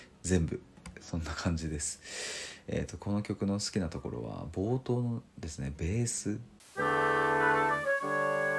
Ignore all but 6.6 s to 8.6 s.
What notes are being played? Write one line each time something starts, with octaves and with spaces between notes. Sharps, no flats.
E2 D3 A3 G4
B4
A4
D5
C#5
D3 G3 D4 C#5